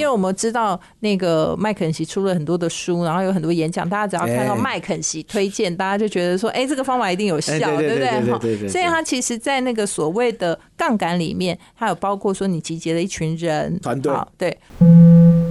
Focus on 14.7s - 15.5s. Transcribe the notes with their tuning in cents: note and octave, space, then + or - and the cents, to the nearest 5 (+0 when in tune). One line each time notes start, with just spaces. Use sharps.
E3 +40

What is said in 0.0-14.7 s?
因为我们知道那个麦肯锡出了很多的书，然后有很多演讲，大家只要看到麦肯锡推荐，大家就觉得说，哎，这个方法一定有效，对不对？对对。所以他其实，在那个所谓的杠杆里面，他有包括说你集结了一群人团队，对。